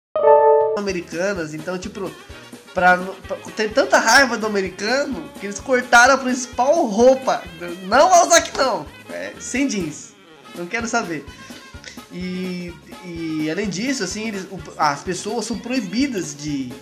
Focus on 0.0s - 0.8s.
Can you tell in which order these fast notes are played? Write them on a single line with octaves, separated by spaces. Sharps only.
D#5 D5 A4 A5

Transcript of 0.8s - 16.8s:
americanas, então, tipo, pra, pra, tem tanta raiva do americano que eles cortaram a principal roupa. Não vai usar aqui não, é, sem jeans. Não quero saber. E, e além disso, assim, eles, as pessoas são proibidas de.